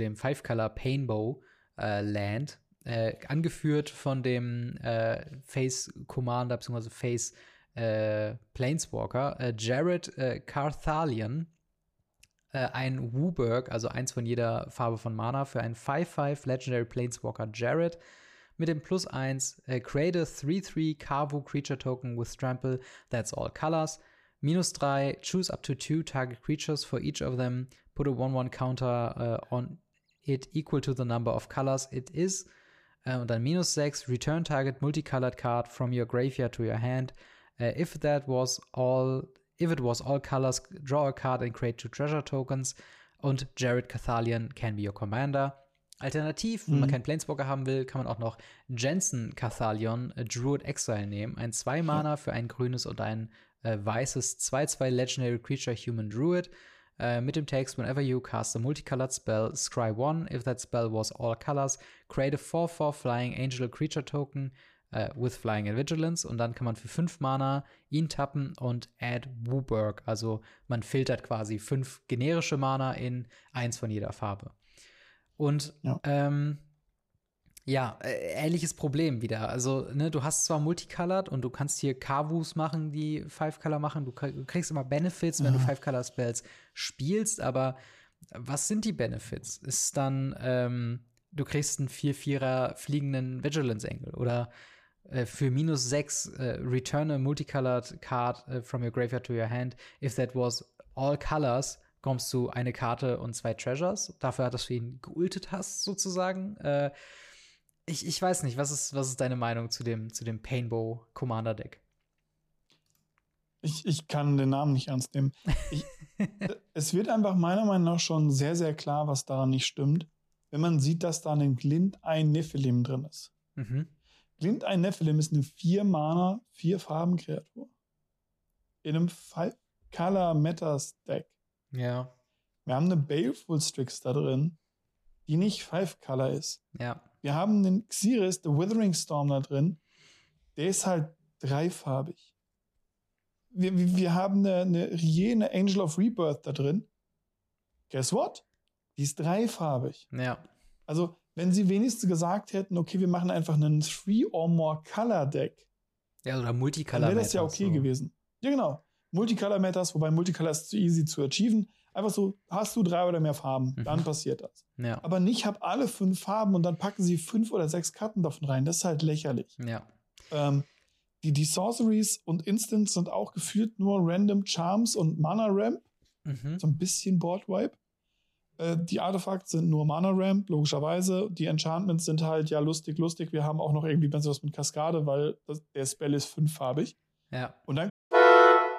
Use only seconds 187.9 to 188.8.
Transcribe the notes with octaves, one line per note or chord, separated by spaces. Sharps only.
F4 F#4 A4 B4 E5